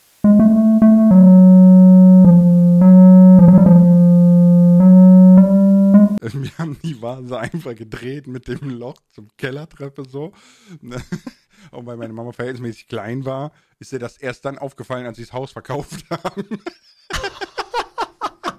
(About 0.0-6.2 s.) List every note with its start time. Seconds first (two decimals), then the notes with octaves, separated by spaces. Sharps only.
0.24 G#3
0.39 A3
0.82 A3
1.11 F#3
2.25 F3
2.81 F#3
3.39 F3
3.48 F#3
3.58 G3
3.66 F3
4.80 F#3
5.37 G3
5.94 G#3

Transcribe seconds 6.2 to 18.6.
wir haben die Vase einfach gedreht mit dem Loch zum Kellertreppe so. Und weil meine Mama verhältnismäßig klein war, ist ihr das erst dann aufgefallen, als sie das Haus verkauft haben.